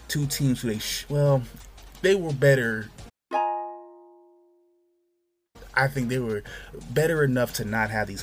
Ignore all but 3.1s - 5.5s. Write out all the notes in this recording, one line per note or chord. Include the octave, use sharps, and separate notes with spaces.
F4 D#5 G#5 A#5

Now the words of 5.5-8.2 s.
I think they were better enough to not have these